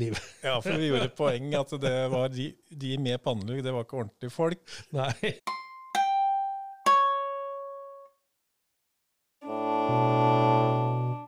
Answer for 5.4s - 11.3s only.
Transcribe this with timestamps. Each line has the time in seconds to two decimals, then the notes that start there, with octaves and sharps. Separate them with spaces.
5.47 C6
5.95 G5
6.86 C#5
9.48 A2 D4
9.89 B2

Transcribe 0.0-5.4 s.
liv. ja, for vi gjorde poeng at det var de, de med pannelugg, det var ikke ordentlige folk. Nei.